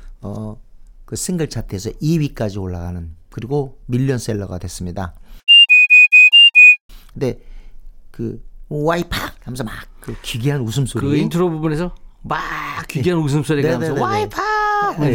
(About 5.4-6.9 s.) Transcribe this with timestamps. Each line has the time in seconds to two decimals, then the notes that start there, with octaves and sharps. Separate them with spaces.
5.49 F7
5.70 D#7
5.90 D#7
6.12 D#7
6.33 F7
6.55 D#7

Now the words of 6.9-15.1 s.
근데 그 Wipe Out 하면서 막 그 기괴한 웃음소리 그 인트로 부분에서 막 기괴한 웃음소리가 나면서 네네네네. 와이파 네.